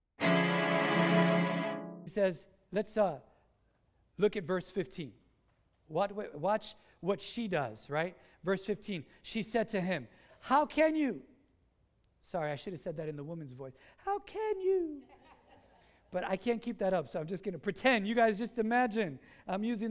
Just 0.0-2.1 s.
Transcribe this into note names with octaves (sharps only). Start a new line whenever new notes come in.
D3 F3 G#3 C#4 E4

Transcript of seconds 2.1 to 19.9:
says, let's uh, look at verse 15. What, watch what she does, right? Verse 15. She said to him, How can you? Sorry, I should have said that in the woman's voice. How can you? But I can't keep that up, so I'm just going to pretend. You guys just imagine I'm using